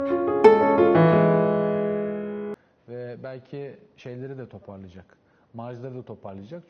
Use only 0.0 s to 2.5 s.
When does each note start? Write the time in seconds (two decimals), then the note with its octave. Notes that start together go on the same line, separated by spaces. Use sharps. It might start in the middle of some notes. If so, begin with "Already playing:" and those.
Already playing: C#4
0.10 F4
0.27 G#4
0.44 G#3 A4
0.61 C#4
0.78 F4
0.95 E3
1.12 G#3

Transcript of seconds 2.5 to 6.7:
Ve belki şeyleri de toparlayacak. Marjları da toparlayacak.